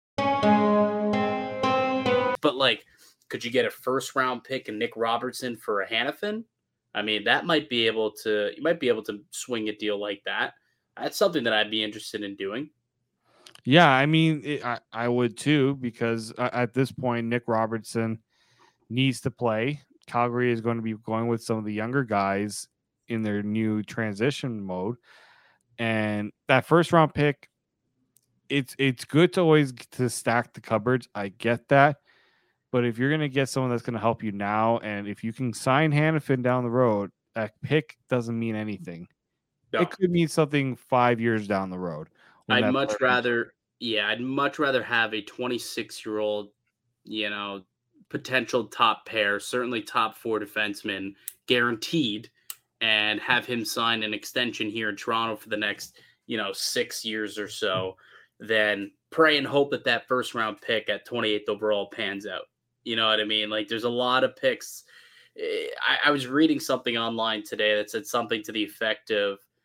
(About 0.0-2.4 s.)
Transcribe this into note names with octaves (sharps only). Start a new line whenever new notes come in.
C#4
G#3
C4
C4
B3